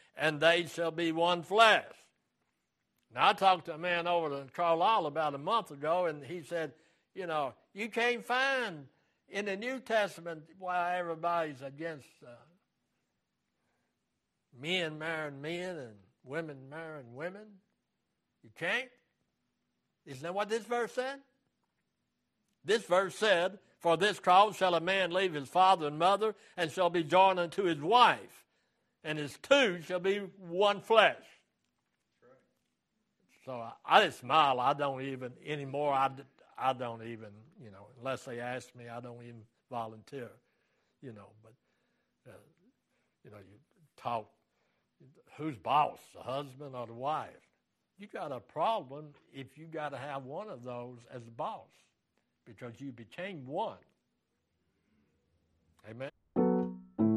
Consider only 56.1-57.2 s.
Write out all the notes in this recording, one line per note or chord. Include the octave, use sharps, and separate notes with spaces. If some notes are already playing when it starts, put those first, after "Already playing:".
F#3 B3 A4
A2 A3 E4